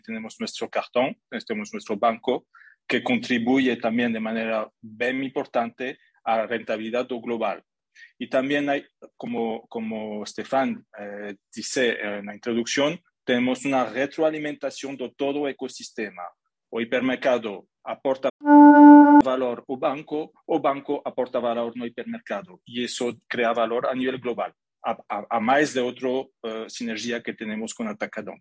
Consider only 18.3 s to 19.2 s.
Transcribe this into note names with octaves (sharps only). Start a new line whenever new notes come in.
D4
D4
D4